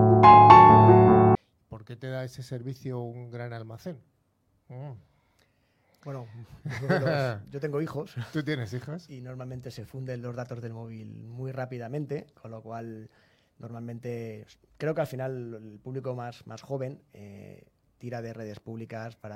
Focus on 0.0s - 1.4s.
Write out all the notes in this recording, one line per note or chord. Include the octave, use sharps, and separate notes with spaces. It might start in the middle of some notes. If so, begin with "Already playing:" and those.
Already playing: A2 F#3
F#3
G#5 C6
A2
F#3 A5 C#6
A2
F#3
A2